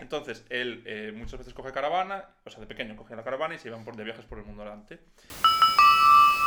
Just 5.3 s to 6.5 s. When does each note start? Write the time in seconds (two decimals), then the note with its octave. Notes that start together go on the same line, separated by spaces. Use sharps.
5.44 E6
5.62 E6
5.79 D6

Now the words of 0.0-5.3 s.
Entonces, él eh, muchas veces coge caravana, o sea, de pequeño cogía la caravana y se iban por, de viajes por el mundo delante.